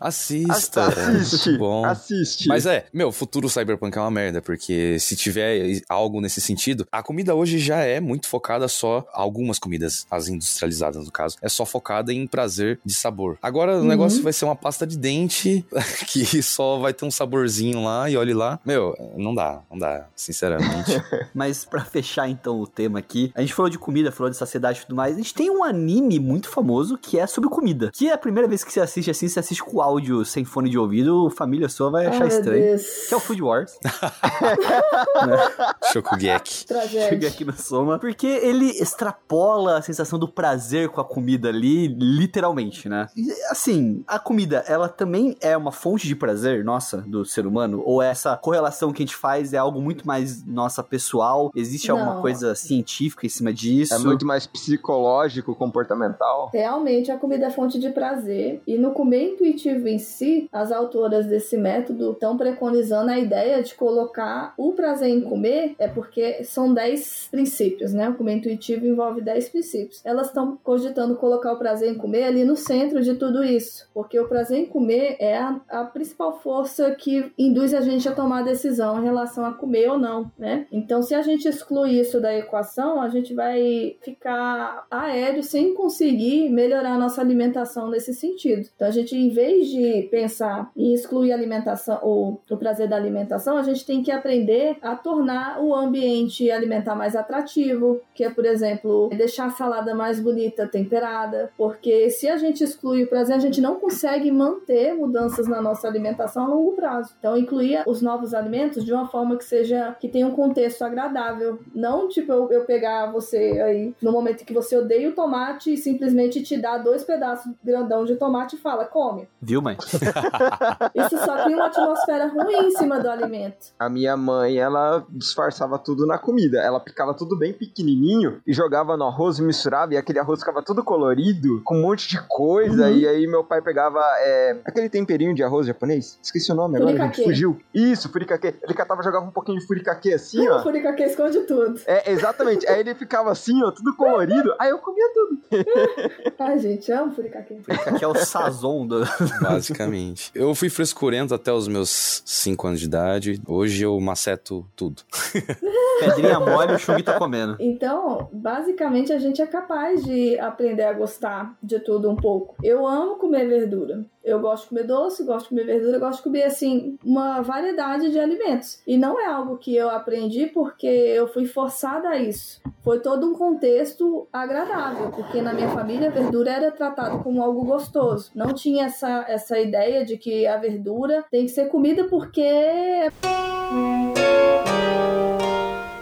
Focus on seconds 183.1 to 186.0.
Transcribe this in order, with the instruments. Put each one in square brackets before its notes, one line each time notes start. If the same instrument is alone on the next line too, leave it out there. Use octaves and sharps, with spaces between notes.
[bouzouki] F#4
[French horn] B3
[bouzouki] C#4 A4 C#5 [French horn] F4
[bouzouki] D#3 G4 G#4 [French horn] G3
[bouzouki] F4 A#4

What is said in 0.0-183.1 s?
Assista. Assiste. é muito bom. Assiste. Mas é, meu, futuro cyberpunk é uma merda, porque se tiver algo nesse sentido, a comida hoje já é muito focada só, algumas comidas, as industrializadas no caso, é só focada em prazer de sabor. Agora o Uhum. negócio vai ser uma pasta de dente que só vai ter um saborzinho lá e olhe lá. Meu, não dá, não dá, sinceramente. Mas pra fechar então o tema aqui, a gente falou de comida, falou de saciedade e tudo mais. A gente tem um anime muito famoso que é sobre comida. Que é a primeira vez que você assiste assim, você assiste com áudio sem fone de ouvido, família sua vai achar Ai, estranho. Deus. Que é o Food Wars. Shokugeki. Chega Tragédia. aqui no Soma. Porque ele extrapola a sensação do prazer com a comida ali, literalmente, né? E, assim, a comida, ela também é uma fonte de prazer, nossa, do ser humano? Ou essa correlação que a gente faz é algo muito mais, nossa, pessoal? Existe alguma Não. coisa científica em cima disso? É muito mais psicológico, comportamental. Realmente a comida é fonte de prazer e no comer intuitivo em si, as autoras desse método estão preconizando a ideia de colocar o prazer em comer, é porque são 10 princípios, né? O comer intuitivo envolve 10 princípios. Elas estão cogitando colocar o prazer em comer ali no centro de tudo isso, porque o prazer em comer é a, a principal força que induz a gente a tomar a decisão em relação a comer ou não, né? Então, se a gente exclui isso da equação, a gente vai ficar aéreo sem conseguir melhorar a nossa alimentação nesse sentido. Então, a gente, em vez de pensar em excluir a alimentação ou o prazer da alimentação, a gente tem que aprender a tornar o ambiente alimentar mais atrativo, que é, por exemplo, deixar a salada mais bonita, temperada, porque se a gente exclui o prazer, a gente não consegue manter mudanças na nossa alimentação a longo prazo. Então, incluir os novos alimentos de uma forma que seja que tenha um contexto agradável, não tipo eu, eu pegar você aí no momento que você odeia o tomate e simplesmente te dar dois pedaços grandão de tomate e fala come. Viu, mãe? Isso só cria uma atmosfera ruim em cima do alimento. A minha mãe, ela disfarçava tudo na comida. Ela picava tudo bem pequenininho e jogava no arroz e misturava. E aquele arroz ficava todo colorido, com um monte de coisa. Uhum. E aí meu pai pegava é, aquele temperinho de arroz japonês. Esqueci o nome agora, gente. Fugiu. Isso, furikake. Ele catava, jogava um pouquinho de furikake assim, O ó. furicaque esconde tudo. É, exatamente. Aí ele ficava assim, ó, tudo colorido. Aí eu comia tudo. Ai, gente, amo furicaque. Aqui é o sazon do... Basicamente. Eu fui frescurento até os meus 5 anos de idade. Hoje eu maceto tudo. Pedrinha mole o Shug tá comendo. Então, basicamente, a gente é capaz de aprender a gostar de tudo um pouco. Eu amo comer verdura. Eu gosto de comer doce, gosto de comer verdura, gosto de comer, assim, uma variedade de alimentos. E não é algo que eu aprendi porque eu fui forçada a isso. Foi todo um contexto agradável, porque na minha família a verdura era tratada como algo gostoso. Não tinha essa, essa ideia de que a verdura tem que ser comida porque é